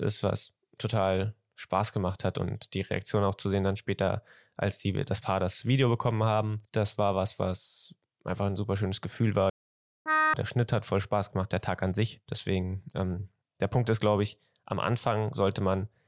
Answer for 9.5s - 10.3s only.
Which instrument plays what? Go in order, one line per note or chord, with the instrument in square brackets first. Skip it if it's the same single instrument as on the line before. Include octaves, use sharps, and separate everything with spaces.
[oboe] D#4